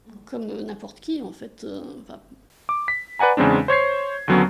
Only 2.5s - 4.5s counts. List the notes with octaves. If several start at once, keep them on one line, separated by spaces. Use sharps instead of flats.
D6
B6
B4 D5 F#5 G#5 A#5
E2 C#3 G#3 C4 D4
C5 C#5 G#6 C7
D#2 D3 F#3 B3 C#4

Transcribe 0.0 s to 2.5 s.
comme n'importe qui en fait.